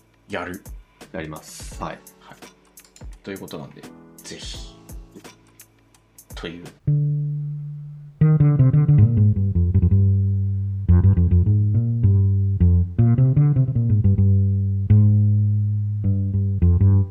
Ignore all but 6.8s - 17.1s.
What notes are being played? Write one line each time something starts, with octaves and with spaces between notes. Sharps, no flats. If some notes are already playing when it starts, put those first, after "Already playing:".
D3
D#3
D3
C3
D3
D3
G#2
A#2
G#2
G2
F2
G2
F2
G2
F2
G2
F2
F2
G#2
A#2
G2
F2
A#2
C3
D3
C3
C3
A#2
G#2
G2
G2
G#2
G2
G2
F2
G2